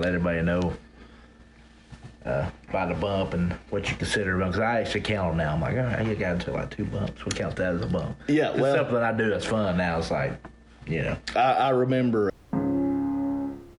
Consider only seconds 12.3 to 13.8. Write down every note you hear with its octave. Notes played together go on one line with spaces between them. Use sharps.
C#2 G#2 F3 C#4